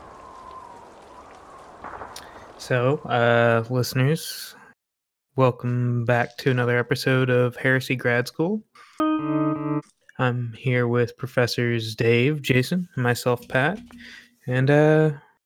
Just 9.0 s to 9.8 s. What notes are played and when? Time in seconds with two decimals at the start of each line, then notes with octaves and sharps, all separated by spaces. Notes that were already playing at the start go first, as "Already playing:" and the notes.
Already playing: D#4 D#5
9.19 D3
9.56 D3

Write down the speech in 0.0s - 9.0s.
So, uh, listeners, welcome back to another episode of Heresy Grad School.